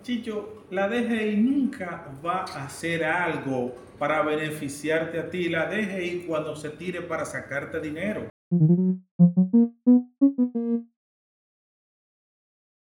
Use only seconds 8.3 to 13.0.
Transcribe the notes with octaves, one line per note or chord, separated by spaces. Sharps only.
F3
D#3
F3
F#3
F3
F#3
A#3
B3
C#4
B3
A#3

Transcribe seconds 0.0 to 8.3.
Chicho, la DGI nunca va a hacer algo para beneficiarte a ti. La DGI cuando se tire para sacarte dinero.